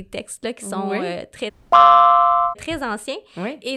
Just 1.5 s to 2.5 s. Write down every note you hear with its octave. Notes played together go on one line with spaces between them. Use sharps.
F5 C6 D6 E6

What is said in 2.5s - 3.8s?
très anciens. Oui. Et